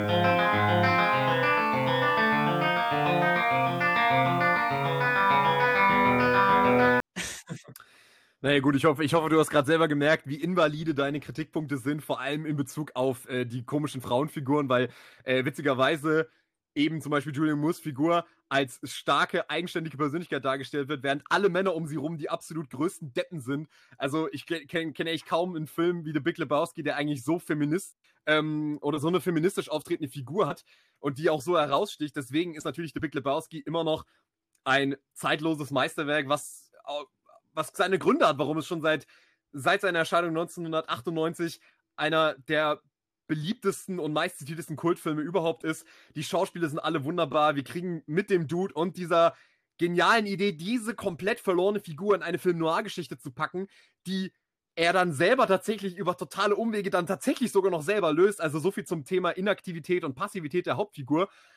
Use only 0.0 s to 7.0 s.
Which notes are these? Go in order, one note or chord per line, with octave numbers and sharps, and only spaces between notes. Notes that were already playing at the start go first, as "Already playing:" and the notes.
Already playing: G#2
F3
C4
G#3
G#2
F3
C4
G#3
C3
E3
D4
A3
C3
E3
D4
A3
D3
F3
D#4
A#3
D3
F3
D#4
A#3
C3
F3
D4
A#3
C3
F3
D4
A#3
C#3
E3
B3
G3
C#3
E3
B3
G3
E2
B2
B3
G3
E2
B2
B3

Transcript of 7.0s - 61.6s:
Naja gut, ich hoffe, ich hoffe, du hast gerade selber gemerkt, wie invalide deine Kritikpunkte sind, vor allem in Bezug auf äh, die komischen Frauenfiguren, weil äh, witzigerweise eben zum Beispiel Julian Moores Figur als starke, eigenständige Persönlichkeit dargestellt wird, während alle Männer um sie rum die absolut größten Deppen sind. Also ich kenne kenn ich kaum einen Film wie The Big Lebowski, der eigentlich so feminist ähm, oder so eine feministisch auftretende Figur hat und die auch so heraussticht. Deswegen ist natürlich The Big Lebowski immer noch ein zeitloses Meisterwerk, was, was seine Gründe hat, warum es schon seit, seit seiner Erscheinung 1998 einer der beliebtesten und meistzitiertesten Kultfilme überhaupt ist. Die Schauspieler sind alle wunderbar. Wir kriegen mit dem Dude und dieser genialen Idee, diese komplett verlorene Figur in eine Film-Noir-Geschichte zu packen, die er dann selber tatsächlich über totale Umwege dann tatsächlich sogar noch selber löst. Also so viel zum Thema Inaktivität und Passivität der Hauptfigur.